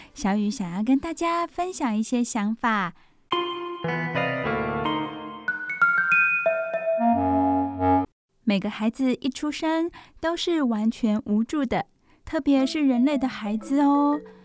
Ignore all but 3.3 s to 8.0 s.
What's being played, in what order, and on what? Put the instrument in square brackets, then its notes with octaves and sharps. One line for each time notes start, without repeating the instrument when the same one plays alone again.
[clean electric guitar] F4 C6
E3 B3
C3 B4 D5 D#5 F5
D2 A2 A3 A#3
D#4 C6
[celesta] F#6
C#7
F6
G6
D#7
E5
E5
[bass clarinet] A#3
F#2
F#2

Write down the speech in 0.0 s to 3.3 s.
小雨想要跟大家分享一些想法。